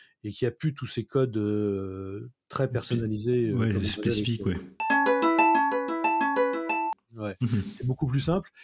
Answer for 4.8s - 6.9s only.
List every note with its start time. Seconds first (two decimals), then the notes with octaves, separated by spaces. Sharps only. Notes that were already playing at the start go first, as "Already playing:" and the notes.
Already playing: A5
4.90 C#4
5.06 B4
5.22 E4
5.38 A5
5.55 C#4
5.71 B4
5.88 E4
6.04 A5
6.21 C#4
6.36 B4
6.53 E4
6.69 A5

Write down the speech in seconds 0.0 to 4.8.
et qu'il n'y a plus tous ces codes euh, très personnalisés, euh, ouais, spécifiques, ouais.